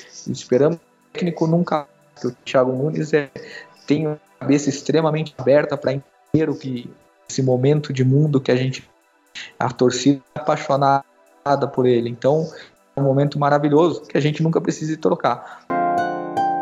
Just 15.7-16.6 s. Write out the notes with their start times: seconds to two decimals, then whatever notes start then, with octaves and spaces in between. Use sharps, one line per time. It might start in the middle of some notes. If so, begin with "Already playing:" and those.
Already playing: D3 F3 G#3 C4 F5
15.98 F#5
16.37 G5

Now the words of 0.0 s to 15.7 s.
esperamos técnico nunca, que o Thiago Nunes é, tem cabeça extremamente aberta para entender o que esse momento de mundo que a gente a torcida é apaixonada por ele. Então, é um momento maravilhoso que a gente nunca precisa trocar.